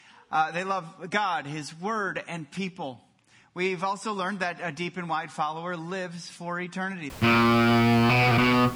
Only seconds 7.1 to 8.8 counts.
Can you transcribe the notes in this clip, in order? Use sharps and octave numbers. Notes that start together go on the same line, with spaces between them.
A#2
B2
A#2
B2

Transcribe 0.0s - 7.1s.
Uh, they love God, His Word, and people. We've also learned that a deep and wide follower lives for eternity.